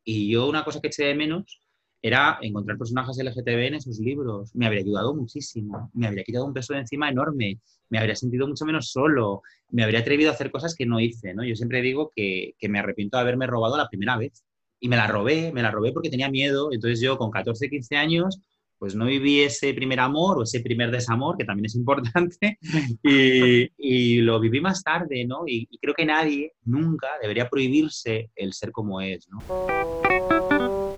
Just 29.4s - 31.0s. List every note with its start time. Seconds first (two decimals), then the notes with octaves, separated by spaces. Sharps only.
29.49 F#3
29.69 E3 G4
30.05 G4
30.10 F#3 F#4
30.31 E4
30.50 G3 D4
30.60 B3